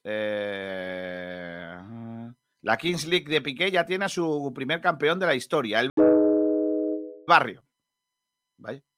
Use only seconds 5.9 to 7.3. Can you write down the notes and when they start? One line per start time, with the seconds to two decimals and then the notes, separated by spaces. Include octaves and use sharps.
5.97 D#4 G#4 B4 D#5